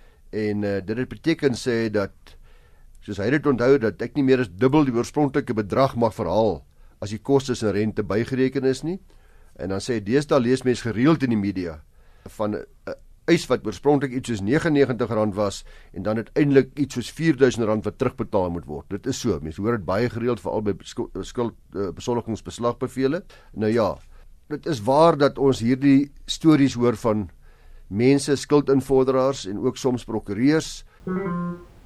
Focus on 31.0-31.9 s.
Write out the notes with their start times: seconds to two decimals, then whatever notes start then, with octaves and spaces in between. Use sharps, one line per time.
31.07 F#3
31.16 G3
31.26 F3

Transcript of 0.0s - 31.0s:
En uh, dit het beteken sê dat soos hy dit onthou dat ek nie meer as dubbel die oorspronklike bedrag mag verhaal as die kostes en rente bygereken is nie. En dan sê deesdae lees mense gereeld in die media van 'n uh, eis wat oorspronklik iets soos R99 was en dan uiteindelik iets soos R4000 wat terugbetaal moet word. Dit is so. Mense hoor dit baie gereeld veral by skuld, skuld uh, besoldigingsbeslagbevele. Nou ja, dit is waar dat ons hierdie stories hoor van mense skuldinvorderaars en ook soms prokureurs